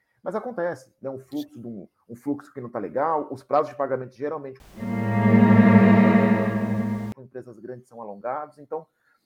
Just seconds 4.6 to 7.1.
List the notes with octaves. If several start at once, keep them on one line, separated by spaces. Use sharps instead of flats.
A2 G3 G#3 A#3